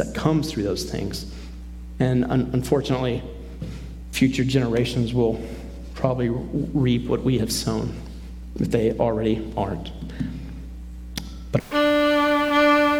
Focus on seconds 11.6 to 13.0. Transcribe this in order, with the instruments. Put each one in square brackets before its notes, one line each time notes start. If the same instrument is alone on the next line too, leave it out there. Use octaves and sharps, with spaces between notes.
[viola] D4
D4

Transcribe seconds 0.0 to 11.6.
that comes through those things. And un- unfortunately, future generations will probably reap what we have sown if they already aren't. But